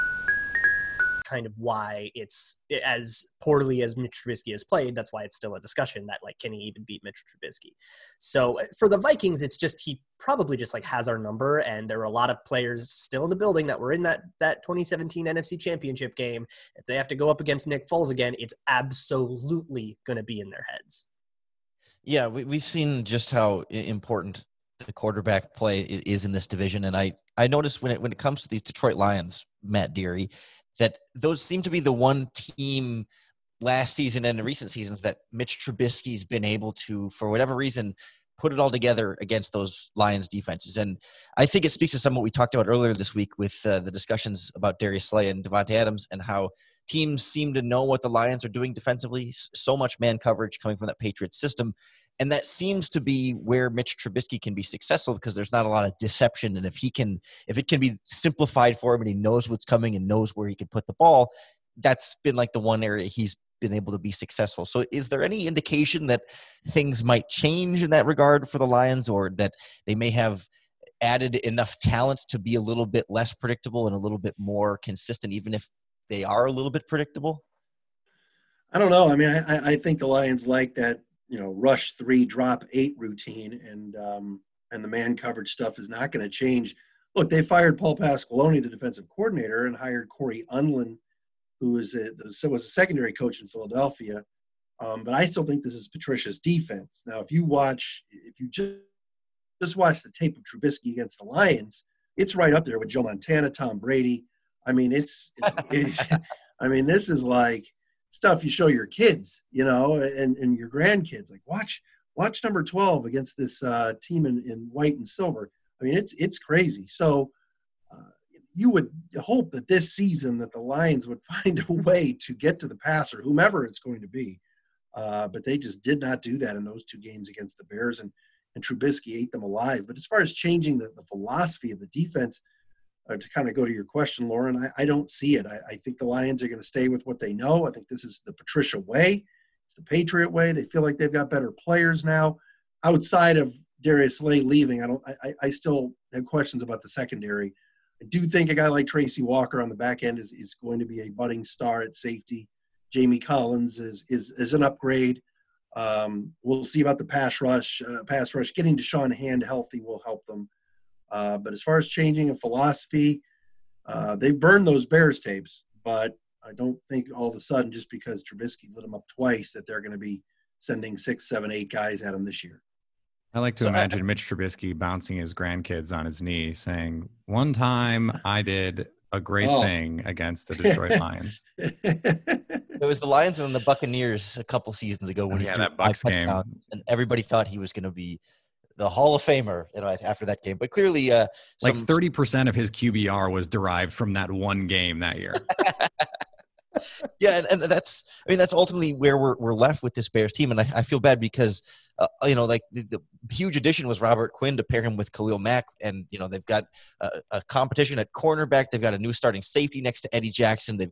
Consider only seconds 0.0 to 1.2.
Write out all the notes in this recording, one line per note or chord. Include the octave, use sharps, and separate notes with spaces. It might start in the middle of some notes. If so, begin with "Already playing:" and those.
Already playing: F#6
G#6
A#6
G#6
F#6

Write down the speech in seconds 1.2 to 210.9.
kind of why it's as poorly as Mitch Trubisky has played. That's why it's still a discussion that like can he even beat Mitch Trubisky? So uh, for the Vikings, it's just he probably just like has our number, and there are a lot of players still in the building that were in that that 2017 NFC Championship game. If they have to go up against Nick Foles again, it's absolutely going to be in their heads. Yeah, we, we've seen just how important the quarterback play is in this division. And I, I noticed when it when it comes to these Detroit Lions, Matt Dery, that those seem to be the one team last season and in recent seasons that Mitch Trubisky's been able to, for whatever reason, put it all together against those Lions defenses. And I think it speaks to some what we talked about earlier this week with uh, the discussions about Darius Slay and Davante Adams and how teams seem to know what the Lions are doing defensively. So much man coverage coming from that Patriots system and that seems to be where Mitch Trubisky can be successful because there's not a lot of deception. And if he can, if it can be simplified for him and he knows what's coming and knows where he can put the ball, that's been like the one area he's been able to be successful. So, is there any indication that things might change in that regard for the Lions, or that they may have added enough talent to be a little bit less predictable and a little bit more consistent, even if they are a little bit predictable? I don't know. I mean, I, I think the Lions like that you know rush three drop eight routine and um, and the man coverage stuff is not going to change look, they fired Paul Pasqualoni, the defensive coordinator, and hired Cory Undlin, who was a, was a secondary coach in Philadelphia. Um, but I still think this is Patricia's defense. Now, if you watch, if you just just watch the tape of Trubisky against the Lions, it's right up there with Joe Montana, Tom Brady. I mean, it's, it, I mean, this is like stuff you show your kids, you know, and, and your grandkids. Like, watch, watch number 12 against this uh, team in, in white and silver. I mean, it's, it's crazy. So, uh, you would hope that this season that the Lions would find a way to get to the passer, whomever it's going to be. Uh, but they just did not do that in those two games against the Bears, and and Trubisky ate them alive. But as far as changing the, the philosophy of the defense, uh, to kind of go to your question, Lauren, I, I don't see it. I, I, think the Lions are going to stay with what they know. I think this is the Patricia way. It's the Patriot way. They feel like they've got better players now. Outside of Darius Slay leaving, I don't. I, I still have questions about the secondary. I do think a guy like Tracy Walker on the back end is, is going to be a budding star at safety. Jamie Collins is is, is an upgrade. Um, we'll see about the pass rush. Uh, pass rush getting Da'Shawn Hand healthy will help them. Uh, but as far as changing a philosophy, uh, they've burned those Bears tapes. But I don't think all of a sudden, just because Trubisky lit them up twice, that they're going to be sending six, seven, eight guys at him this year. I like to so imagine I, Mitch Trubisky bouncing his grandkids on his knee, saying, "One time I did a great oh. thing against the Detroit Lions. it was the Lions and the Buccaneers a couple seasons ago when oh, he yeah, that Bucks game, and everybody thought he was going to be the Hall of Famer, you know, after that game. But clearly, uh, some, like thirty percent of his QBR was derived from that one game that year. yeah, and, and, that's I mean that's ultimately where we're we're left with this Bears team, and I, I feel bad because uh, you know like the, the, huge addition was Robert Quinn to pair him with Khalil Mack, and you know they've got a, a, competition at cornerback, they've got a new starting safety next to Eddie Jackson, they've